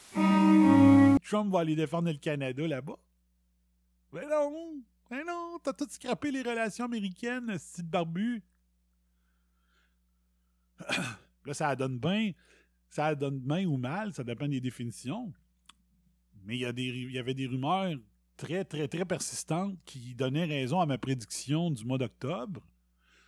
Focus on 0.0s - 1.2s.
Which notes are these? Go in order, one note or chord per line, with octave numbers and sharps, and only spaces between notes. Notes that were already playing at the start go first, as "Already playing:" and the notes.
G3 D#4
G#2 C#4